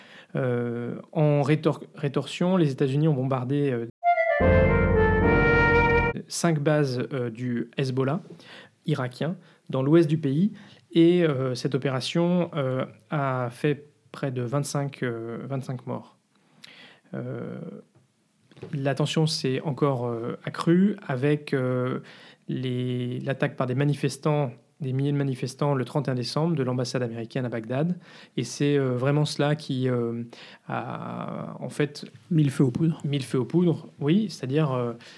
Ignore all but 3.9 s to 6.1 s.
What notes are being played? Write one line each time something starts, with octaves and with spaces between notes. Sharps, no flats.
F5
E5
D5
G1 F2 D3 A3 D4 C5
A#4
A#4
A4
F1 E2 D3 A#4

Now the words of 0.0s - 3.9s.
Euh, en rétorsion, les États-Unis ont bombardé